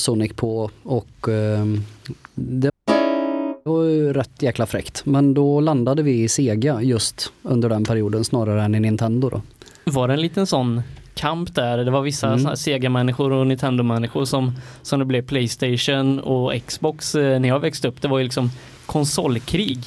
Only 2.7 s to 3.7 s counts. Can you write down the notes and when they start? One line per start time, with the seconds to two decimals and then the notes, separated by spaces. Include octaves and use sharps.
2.88 C#4 D#4 E4 G#4 C#5 D5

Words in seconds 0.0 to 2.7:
Sonic på och eh, det